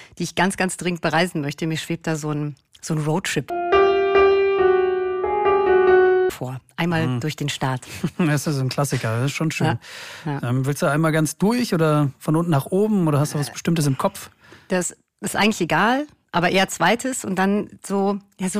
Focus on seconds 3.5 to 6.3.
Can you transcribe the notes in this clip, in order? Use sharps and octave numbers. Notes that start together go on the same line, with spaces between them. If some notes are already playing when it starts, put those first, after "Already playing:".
Already playing: F4
G4
G4
F#4
G#4
G4
F#4
F#4